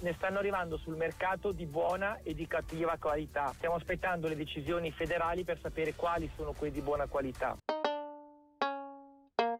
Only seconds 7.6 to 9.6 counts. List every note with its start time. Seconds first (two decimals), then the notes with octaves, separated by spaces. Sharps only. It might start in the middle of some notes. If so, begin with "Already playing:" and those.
7.69 D#4
7.84 D4
8.62 C#4
9.39 A#3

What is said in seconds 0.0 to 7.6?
Ne stanno arrivando sul mercato di buona e di cattiva qualità. Stiamo aspettando le decisioni federali per sapere quali sono quelli di buona qualità.